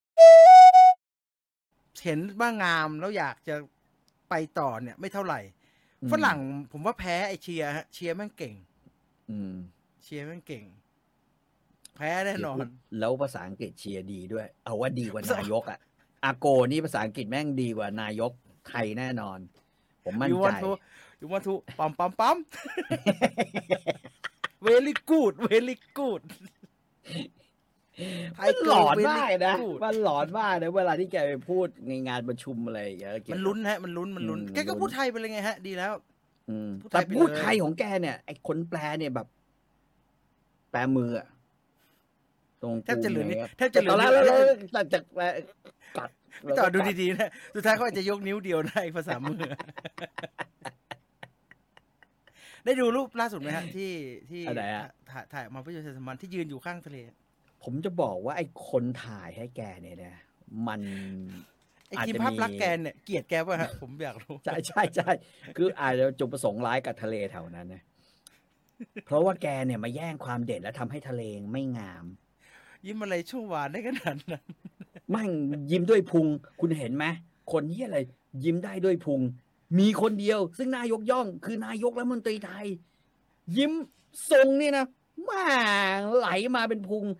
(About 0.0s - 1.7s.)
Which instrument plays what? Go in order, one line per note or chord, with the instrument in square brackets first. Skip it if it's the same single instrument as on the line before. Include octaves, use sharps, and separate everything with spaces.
[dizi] E5
F#5
F#5